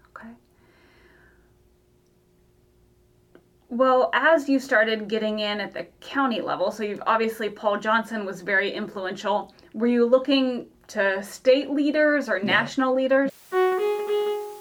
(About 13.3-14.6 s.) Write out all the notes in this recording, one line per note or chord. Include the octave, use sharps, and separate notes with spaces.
F#4
G#4
G#4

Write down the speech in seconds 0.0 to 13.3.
Okay. Well, as you started getting in at the county level, so you've obviously Paul Johnson was very influential. Were you looking to state leaders or national leaders?